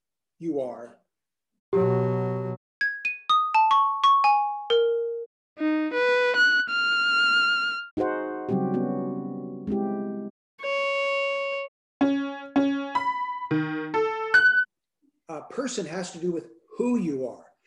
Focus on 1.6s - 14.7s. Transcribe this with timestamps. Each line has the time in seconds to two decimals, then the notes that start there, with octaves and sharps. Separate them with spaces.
1.73 B2 F#3 G4
2.81 G#6
3.05 D#7
3.29 D#6
3.54 A5
3.71 C#6
4.04 C#6
4.24 G#5
4.70 A#4
5.59 D#4
5.93 B4
6.36 F#6
6.71 F6
7.97 D#4 F#4 G#4 C5 F#5
8.49 C#3 F#3 G3 C4 F#4 G4
8.74 B3 C#4 F#4
9.67 G#3 C4 E4 G4
10.61 C#5
12.01 C#4
12.56 C#4
12.95 B5
13.51 D#3
13.94 A4
14.34 F#6